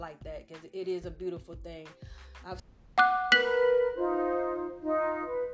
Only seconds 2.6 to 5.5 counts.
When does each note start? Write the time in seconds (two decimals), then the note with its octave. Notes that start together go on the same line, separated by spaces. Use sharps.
2.98 F#5 D6 F#6
3.32 A#4 B4 F#6 B6 F#7
3.96 D#4 F4 C5
4.83 D#4 F4
5.24 B4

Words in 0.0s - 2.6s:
like that cuz it is a beautiful thing. I've